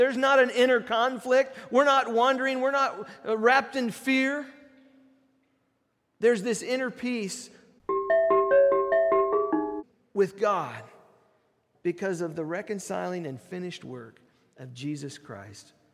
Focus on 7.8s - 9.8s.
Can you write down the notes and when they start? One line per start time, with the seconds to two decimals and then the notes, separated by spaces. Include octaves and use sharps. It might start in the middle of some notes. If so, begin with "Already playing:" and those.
7.89 G4
8.10 E5
8.30 G4
8.51 C#5
8.72 G4
8.92 E5
9.12 G4
9.33 G#4
9.52 D#4